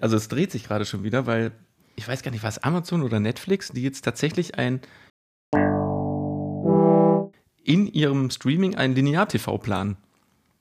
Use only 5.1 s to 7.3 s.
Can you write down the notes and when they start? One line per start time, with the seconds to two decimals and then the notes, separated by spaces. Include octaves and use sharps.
5.53 G1 D3
6.65 E3 G3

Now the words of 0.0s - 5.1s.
also es dreht sich gerade schon wieder, weil ich weiß gar nicht, was Amazon oder Netflix, die jetzt tatsächlich ein